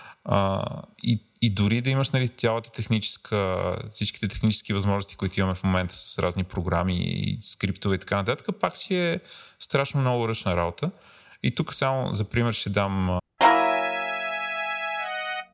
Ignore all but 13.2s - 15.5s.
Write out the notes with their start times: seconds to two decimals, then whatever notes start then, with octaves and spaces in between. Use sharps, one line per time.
13.41 F#3 A#3 E4 A#4 E5 G#5
14.98 D#5 F#5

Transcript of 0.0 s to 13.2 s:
А, и, и дори да имаш нали, цялата техническа, всичките технически възможности, които имаме в момента с разни програми и скриптове и така нататък, пак си е страшно много ръчна работа. И тук само за пример ще дам